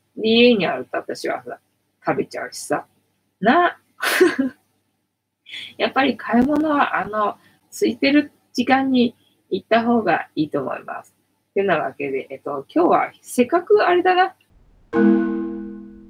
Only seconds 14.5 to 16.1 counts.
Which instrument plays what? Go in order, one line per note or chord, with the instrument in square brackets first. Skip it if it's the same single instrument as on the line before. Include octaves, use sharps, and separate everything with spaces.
[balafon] G#3 B3 E4 A#4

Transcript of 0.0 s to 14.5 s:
家にあると私はさ、食べちゃうしさ、な、やっぱり買い物は、あの、空いてる時間に行った方がいいと思います。ってなわけで、えっと、今日はせっかくあれだな、